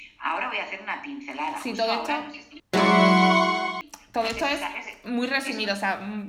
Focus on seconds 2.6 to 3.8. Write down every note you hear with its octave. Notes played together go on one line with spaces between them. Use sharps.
F#3 G#3 E4 F#4 D5 F#5 C6 C#6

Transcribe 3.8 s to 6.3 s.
todo esto es muy resumido, o sea,